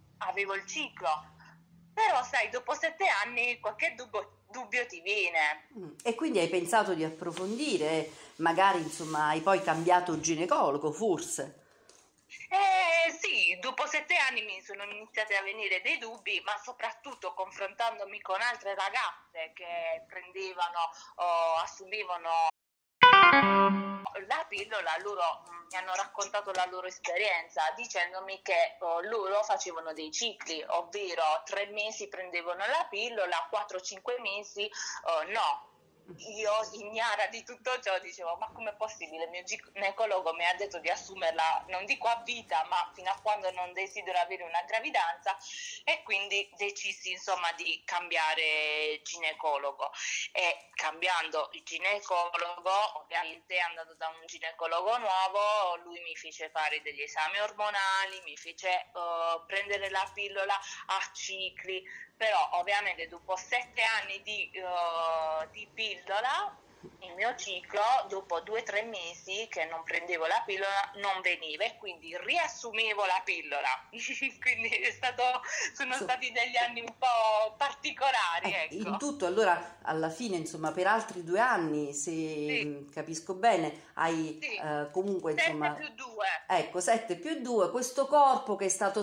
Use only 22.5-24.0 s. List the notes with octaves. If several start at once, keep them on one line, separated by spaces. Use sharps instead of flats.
B4
G4
F4
C#4
G3